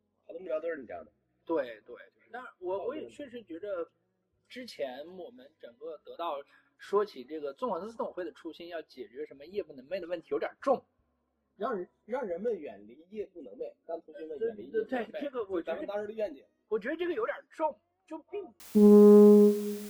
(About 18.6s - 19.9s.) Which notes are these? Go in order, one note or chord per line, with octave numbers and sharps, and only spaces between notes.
G#3